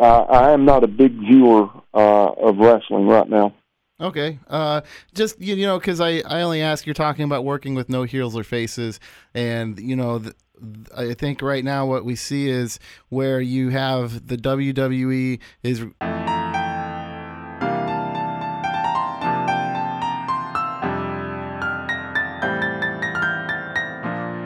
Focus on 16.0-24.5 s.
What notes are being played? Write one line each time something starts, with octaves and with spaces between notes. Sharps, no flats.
F2 E3 A3
A#5
G5
C3 E3 G3 A#3 D4 F5
A5
A5
A5
G5
A5
A#5
C6
C3 F3 A#3 D4 A5
G5
A5
A#5
C6
E6
F2 C3 G3 D4
F6
A#6
A6
A2 E3 G3 C4 G6
A6
A6
A#6
F6
G6
A6
A#6
A#2 F3 A#3 D4